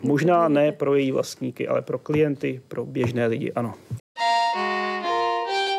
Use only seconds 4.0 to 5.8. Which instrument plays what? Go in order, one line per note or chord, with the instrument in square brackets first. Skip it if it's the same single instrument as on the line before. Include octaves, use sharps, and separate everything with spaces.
[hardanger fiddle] F5 A#5
G#3 F#4
F4 A#4
G4 G5